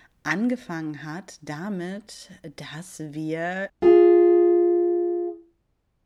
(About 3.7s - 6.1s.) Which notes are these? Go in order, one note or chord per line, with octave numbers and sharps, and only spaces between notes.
F4 G#4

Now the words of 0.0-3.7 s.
angefangen hat damit, dass wir